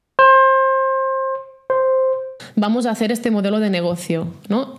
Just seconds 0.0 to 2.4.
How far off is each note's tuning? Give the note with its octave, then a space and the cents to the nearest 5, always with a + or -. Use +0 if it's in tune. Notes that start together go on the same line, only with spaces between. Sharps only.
C5 +25
C5 +0